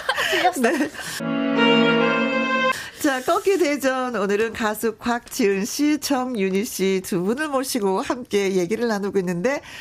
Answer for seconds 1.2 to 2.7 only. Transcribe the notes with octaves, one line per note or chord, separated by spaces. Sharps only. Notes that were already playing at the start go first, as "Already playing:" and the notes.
Already playing: E3 A#3 C#4
A#4
C5